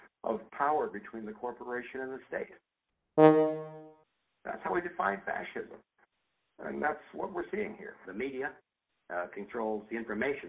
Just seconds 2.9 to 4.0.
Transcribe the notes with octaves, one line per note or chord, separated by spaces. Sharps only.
D#3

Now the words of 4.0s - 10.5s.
That's how we define fascism. And that's what we're seeing here. The media uh, controls the information